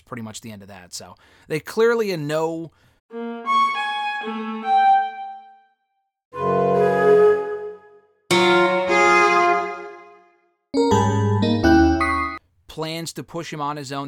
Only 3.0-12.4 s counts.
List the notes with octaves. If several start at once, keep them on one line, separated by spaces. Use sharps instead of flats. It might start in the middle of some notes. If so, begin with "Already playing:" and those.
A#3
C#6
G#5
A3
G5
F#2 C#3 B4 C6
G#4
F#3 F4
F4 G#4
C#4 A#4
G#2 G3 G#4 A5 B5
A#3 D#4
D#2 C#4 E4 G5 F#6 G6
C#6 D#6 B6 C7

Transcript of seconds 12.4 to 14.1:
plans to push him on his own.